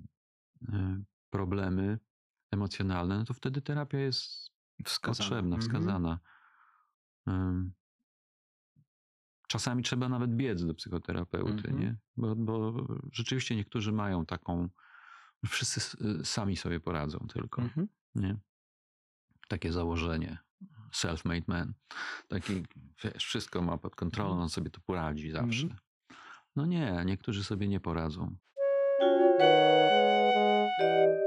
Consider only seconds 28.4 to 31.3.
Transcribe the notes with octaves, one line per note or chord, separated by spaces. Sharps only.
C#5
C#4 F4 F#4 G5
D#3 B4 F#5
G#3
G#3
E3 G4 D5 D#5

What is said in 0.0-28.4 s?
e, problemy emocjonalne, no to wtedy terapia jest Wskazane. potrzebna, Mhm. wskazana. Em, Czasami trzeba nawet biec do psychoterapeuty, Mhm. nie? Bo, bo rzeczywiście niektórzy mają taką, wszyscy sami sobie poradzą tylko, Mhm. nie? Takie założenie. Self-made man. Taki, wiesz, wszystko ma pod kontrolą, on sobie to poradzi zawsze. Mhm. No nie, niektórzy sobie nie poradzą.